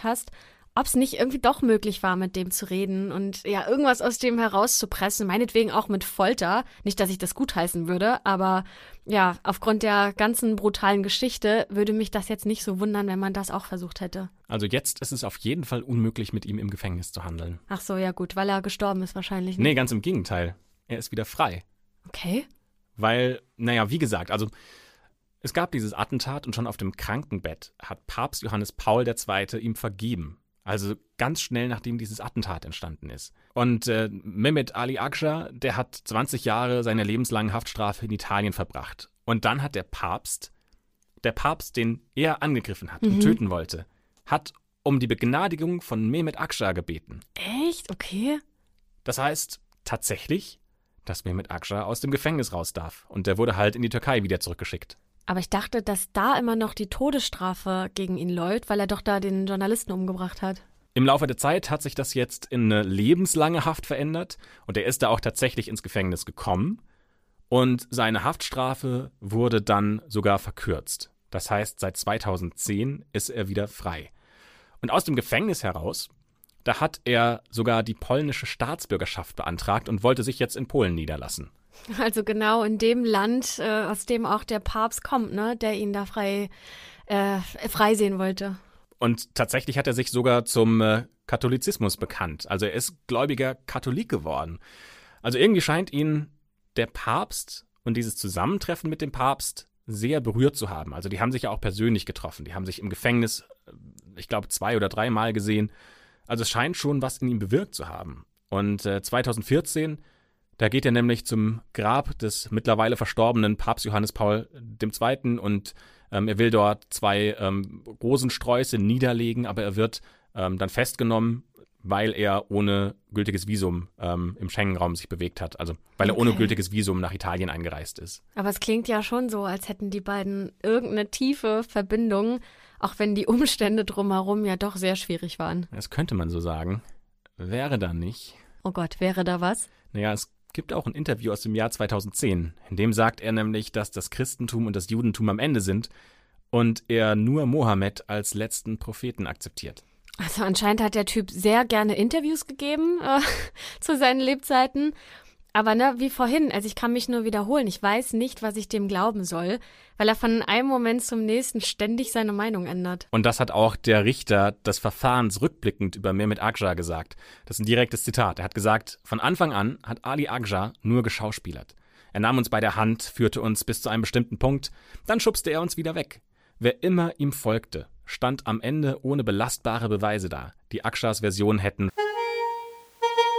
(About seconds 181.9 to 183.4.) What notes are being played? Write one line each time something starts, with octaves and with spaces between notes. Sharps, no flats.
G#4
A#4
A#4
A#4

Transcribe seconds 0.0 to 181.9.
hast, ob es nicht irgendwie doch möglich war, mit dem zu reden und ja, irgendwas aus dem herauszupressen, meinetwegen auch mit Folter. Nicht, dass ich das gutheißen würde, aber ja, aufgrund der ganzen brutalen Geschichte würde mich das jetzt nicht so wundern, wenn man das auch versucht hätte. Also jetzt ist es auf jeden Fall unmöglich, mit ihm im Gefängnis zu handeln. Ach so, ja gut, weil er gestorben ist wahrscheinlich. ne? Nee, ganz im Gegenteil. Er ist wieder frei. Okay. Weil, naja, wie gesagt, also es gab dieses Attentat und schon auf dem Krankenbett hat Papst Johannes Paul II. ihm vergeben. Also ganz schnell nachdem dieses Attentat entstanden ist. Und äh, Mehmet Ali Akşar, der hat 20 Jahre seiner lebenslangen Haftstrafe in Italien verbracht. Und dann hat der Papst, der Papst, den er angegriffen hat und töten wollte, hat um die Begnadigung von Mehmet Akşar gebeten. Echt? Okay. Das heißt tatsächlich, dass Mehmet Akşar aus dem Gefängnis raus darf. Und der wurde halt in die Türkei wieder zurückgeschickt. Aber ich dachte, dass da immer noch die Todesstrafe gegen ihn läuft, weil er doch da den Journalisten umgebracht hat. Im Laufe der Zeit hat sich das jetzt in eine lebenslange Haft verändert und er ist da auch tatsächlich ins Gefängnis gekommen und seine Haftstrafe wurde dann sogar verkürzt. Das heißt, seit 2010 ist er wieder frei. Und aus dem Gefängnis heraus, da hat er sogar die polnische Staatsbürgerschaft beantragt und wollte sich jetzt in Polen niederlassen. Also genau in dem Land, äh, aus dem auch der Papst kommt, ne, der ihn da frei, äh, frei sehen wollte. Und tatsächlich hat er sich sogar zum äh, Katholizismus bekannt. Also er ist gläubiger Katholik geworden. Also irgendwie scheint ihn der Papst und dieses Zusammentreffen mit dem Papst sehr berührt zu haben. Also die haben sich ja auch persönlich getroffen. Die haben sich im Gefängnis, äh, ich glaube, zwei oder dreimal gesehen. Also es scheint schon was in ihm bewirkt zu haben. Und äh, 2014, da geht er nämlich zum Grab des mittlerweile verstorbenen Papst Johannes Paul II. und ähm, er will dort zwei ähm, Rosensträuße niederlegen, aber er wird ähm, dann festgenommen, weil er ohne gültiges Visum ähm, im Schengen-Raum sich bewegt hat. Also weil er ohne gültiges Visum nach Italien eingereist ist. Aber es klingt ja schon so, als hätten die beiden irgendeine tiefe Verbindung, auch wenn die Umstände drumherum ja doch sehr schwierig waren. Das könnte man so sagen. Wäre da nicht. Oh Gott, wäre da was? Naja, es gibt auch ein Interview aus dem Jahr 2010. In dem sagt er nämlich, dass das Christentum und das Judentum am Ende sind und er nur Mohammed als letzten Propheten akzeptiert. Also anscheinend hat der Typ sehr gerne Interviews gegeben äh, zu seinen Lebzeiten. Aber ne, wie vorhin, also ich kann mich nur wiederholen. Ich weiß nicht, was ich dem glauben soll, weil er von einem Moment zum nächsten ständig seine Meinung ändert. Und das hat auch der Richter des Verfahrens rückblickend über Mehmet Akşar gesagt. Das ist ein direktes Zitat. Er hat gesagt, von Anfang an hat Ali Akşar nur geschauspielert. Er nahm uns bei der Hand, führte uns bis zu einem bestimmten Punkt, dann schubste er uns wieder weg. Wer immer ihm folgte, stand am Ende ohne belastbare Beweise da, die Akşars Version hätten